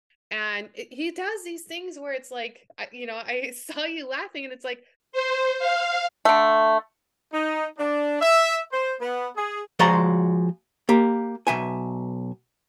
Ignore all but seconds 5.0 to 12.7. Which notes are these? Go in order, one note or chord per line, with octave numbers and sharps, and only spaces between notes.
C5
F5
D3 A3
D#4
D4
E5
C5
B3
G#4
F3 G#3 F#4 D5 A#5 C6
A#3 G4
B1 E5 G#5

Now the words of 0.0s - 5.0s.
And it, he does these things where it's like, you know, I saw you laughing, and it's like,